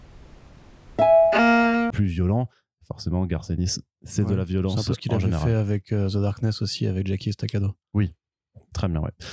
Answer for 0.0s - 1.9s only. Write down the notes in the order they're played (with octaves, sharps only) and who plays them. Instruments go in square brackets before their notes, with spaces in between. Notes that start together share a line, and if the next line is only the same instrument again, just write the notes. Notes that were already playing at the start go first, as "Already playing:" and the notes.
[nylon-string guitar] E5 G#5
[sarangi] A#3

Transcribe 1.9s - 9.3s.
plus violent. Forcément, Garcenis, c'est de la violence C'est un peu ce qu'il avait général. fait avec euh, The Darkness aussi, avec Jackie Estacado. Très bien, ouais.